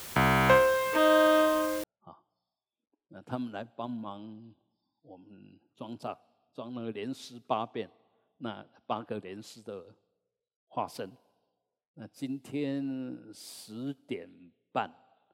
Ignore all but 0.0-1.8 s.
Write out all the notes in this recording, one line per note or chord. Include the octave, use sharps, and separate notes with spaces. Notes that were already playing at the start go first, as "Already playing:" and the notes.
C2
C5
D#4